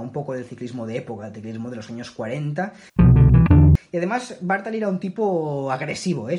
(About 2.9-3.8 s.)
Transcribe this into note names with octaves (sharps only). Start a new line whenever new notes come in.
C2 B2 F3
D3
E3
E2 D3 D4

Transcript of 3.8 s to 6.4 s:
Y además, Bartali era un tipo agresivo, ¿eh?